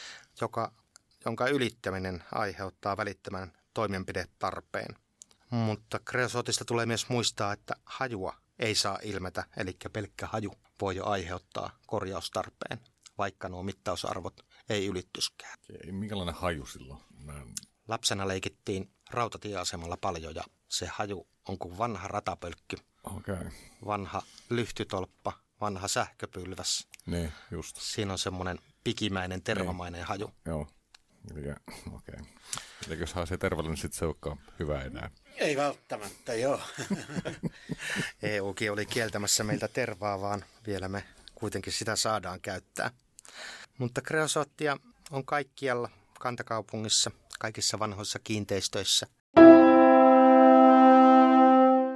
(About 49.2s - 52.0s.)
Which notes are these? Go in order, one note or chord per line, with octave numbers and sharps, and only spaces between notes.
C4 E4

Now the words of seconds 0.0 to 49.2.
joka, jonka ylittäminen aiheuttaa välittömän toimenpidetarpeen. Mutta kreosootista tulee myös muistaa, että hajua ei saa ilmetä, eli pelkkä haju voi jo aiheuttaa korjaustarpeen, vaikka nuo mittausarvot ei ylittyskään. Ei, minkälainen haju silloin? Mä en... Lapsena leikittiin rautatieasemalla paljon ja se haju on kuin vanha ratapölkky, Okay. vanha lyhtytolppa, vanha sähköpylväs. Niin, just. Siinä on semmoinen pikimäinen, tervamainen haju. Joo. Okei. Okay. Haisee terveelle, niin sitten se olekaan hyvä enää. Ei välttämättä, joo. EUkin oli kieltämässä meiltä tervaa, vaan vielä me kuitenkin sitä saadaan käyttää. Mutta kreosoottia on kaikkialla kantakaupungissa, kaikissa vanhoissa kiinteistöissä.